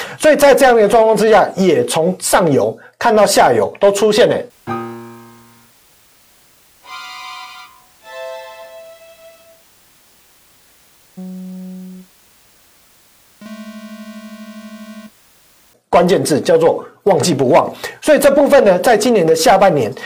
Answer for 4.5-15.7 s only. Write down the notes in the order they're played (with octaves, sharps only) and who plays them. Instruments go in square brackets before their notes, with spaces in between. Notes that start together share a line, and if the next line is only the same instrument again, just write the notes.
[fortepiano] A#2 G5 D#6
[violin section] F#5 B5 C6 D6 D#6 F6
C5 E5 A5
E5
[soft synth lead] F#3
[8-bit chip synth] G#3 A3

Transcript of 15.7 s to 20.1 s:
关键字，叫做。忘记不忘，所以这部分呢，在今年的下半年，